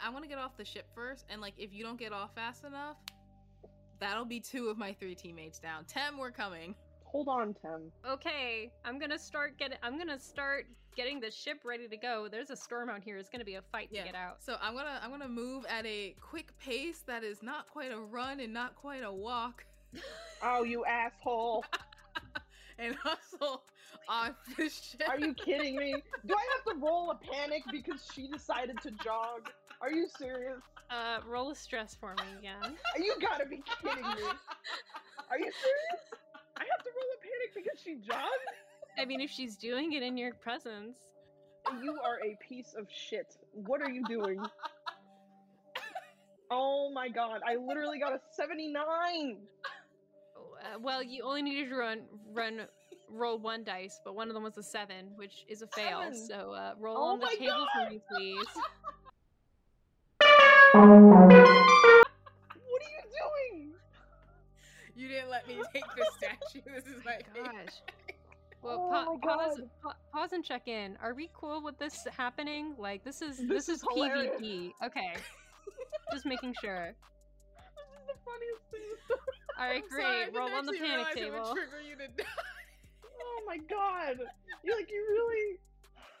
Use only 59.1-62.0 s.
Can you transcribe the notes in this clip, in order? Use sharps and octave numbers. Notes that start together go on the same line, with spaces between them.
D5
C#5
G#3
F#3
B4
C6
D6
A#4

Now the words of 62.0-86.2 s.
What are you doing? You didn't let me take the statue. This is my favorite. Gosh. Well, Oh pa- my pause, God. pa- pause and check in. Are we cool with this happening? Like, this is This this, is is. PvP. Okay, just making sure. This is the funniest thing. All right, I'm great. sorry, Roll on the panic realize it would table. trigger you to die. Oh my god! You're like you really?